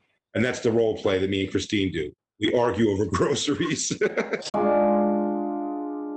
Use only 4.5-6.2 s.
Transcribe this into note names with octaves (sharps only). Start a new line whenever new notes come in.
G#3 D4 F4